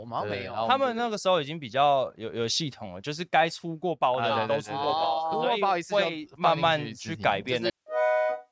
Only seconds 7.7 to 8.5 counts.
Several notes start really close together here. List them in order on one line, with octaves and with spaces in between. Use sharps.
D#5 B4 F#5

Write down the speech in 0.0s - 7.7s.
我们好像没有他们那个时候已经比较有有系统了，就是该出过包的都出过包，哦所出过包一以次会慢慢去去改变的。